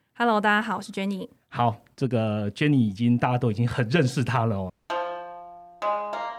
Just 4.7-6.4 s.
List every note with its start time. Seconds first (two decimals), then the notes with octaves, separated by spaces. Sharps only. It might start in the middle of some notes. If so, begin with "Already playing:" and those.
4.90 F3
5.82 G#3
6.13 A#3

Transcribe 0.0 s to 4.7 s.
Hello，大家好，我是 Jenny。好，这个 Jenny 已经大家都已经很认识他了哦。